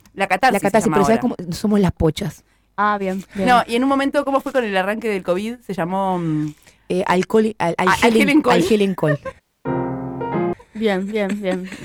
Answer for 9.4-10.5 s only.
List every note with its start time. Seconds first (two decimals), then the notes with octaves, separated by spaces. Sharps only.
9.65 C#2 C3 F3 C4 A#4
10.21 A#4
10.32 A#2 F3 G#3 G#4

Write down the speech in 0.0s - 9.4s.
La catarsis. La se catarsis, llama pero ¿sabes ahora. cómo? Somos las pochas. Ah, bien. bien. No, y en un momento, ¿cómo fue con el arranque del COVID? Se llamó... mm, Eh, alcohol, al, al Ah, al Helen, Helen Col. al Col.